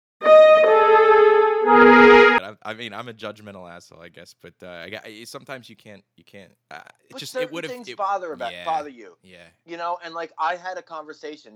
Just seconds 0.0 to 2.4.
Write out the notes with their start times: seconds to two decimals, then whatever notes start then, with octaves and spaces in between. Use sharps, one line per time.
0.24 D#5
0.66 G#4 A4
1.63 B3 G#4 A#4